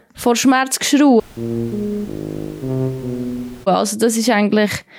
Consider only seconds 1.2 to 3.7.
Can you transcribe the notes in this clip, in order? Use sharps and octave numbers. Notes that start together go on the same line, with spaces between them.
A#2
G#3
G#1
C3
B2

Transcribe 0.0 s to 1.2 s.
vor Schmerz geschrien.